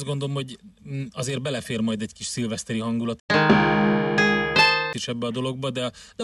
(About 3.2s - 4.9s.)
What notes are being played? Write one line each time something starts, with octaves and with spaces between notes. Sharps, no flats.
D#3 G#3
C#2
G#4
C5 A5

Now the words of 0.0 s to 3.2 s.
gondolom, hogy mm, azért belefér majd egy kis szilveszteri hangulat